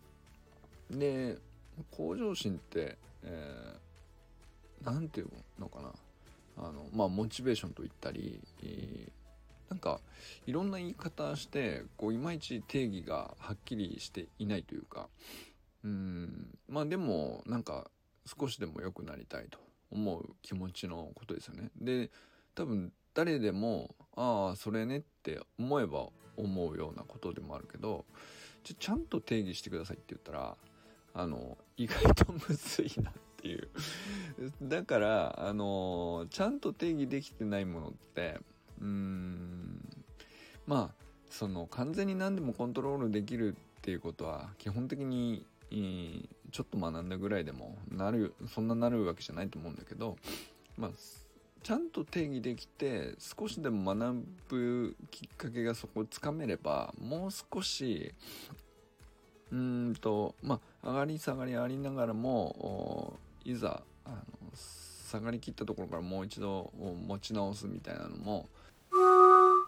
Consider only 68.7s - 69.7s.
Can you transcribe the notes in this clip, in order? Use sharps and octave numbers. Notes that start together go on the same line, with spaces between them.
F#4 D6 D#6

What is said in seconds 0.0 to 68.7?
と。で向上心って、えー、ていうのかなあのまあモチベーションと言ったり、えー、なんかいろんな言い方してこういまいち定義がはっきりしていないというかうんまあでもなんか少しでも良くなりたいと思う気持ちのことですよね。で、多分誰でも、ああ、それねって思えば思うようなことでもあるけど、ちちゃんと定義してくださいって言ったら、あの、意外とむずいなっていう。だから、あの、ちゃんと定義できてないものって、うーん、まあ、その完全に何でもコントロールできるっていうことは基本的にちょっと学んだぐらいでもなるそんななるわけじゃないと思うんだけどまあちゃんと定義できて少しでも学ぶきっかけがそこをつかめればもう少しうんとまあ上がり下がりありながらもいざあの下がりきったところからもう一度持ち直すみたいなのも